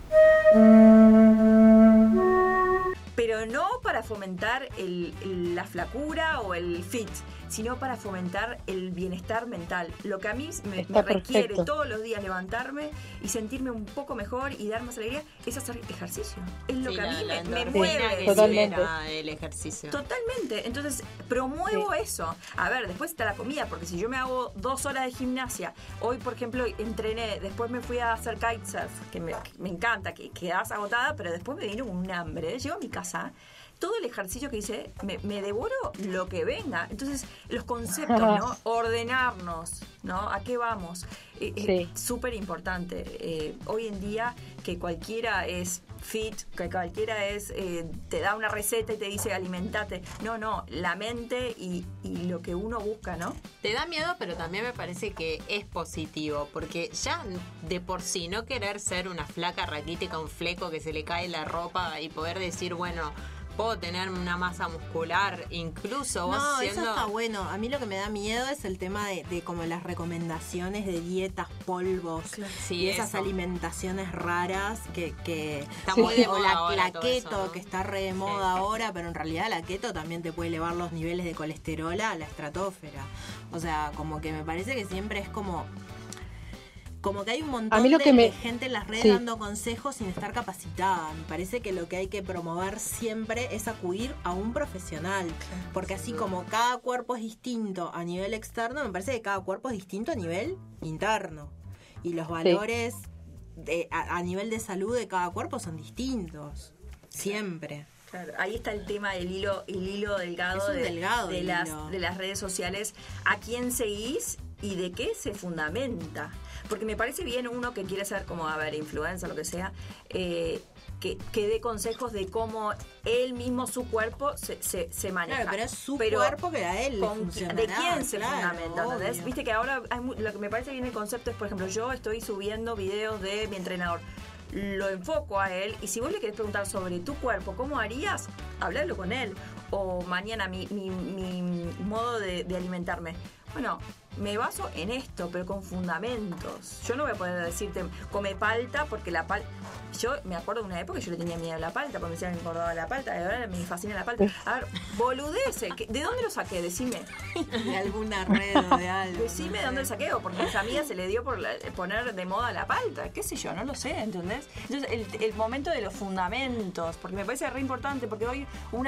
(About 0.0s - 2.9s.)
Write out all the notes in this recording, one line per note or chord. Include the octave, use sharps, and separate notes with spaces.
D#5
A3
A3
F#4